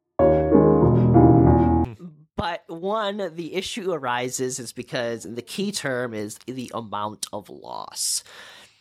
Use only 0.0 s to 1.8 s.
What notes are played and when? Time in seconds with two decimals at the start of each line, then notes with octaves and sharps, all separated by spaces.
0.19 D#2 C#5
0.51 D#3 G#3
0.82 E1
1.14 D#2 C#3 E3
1.46 E2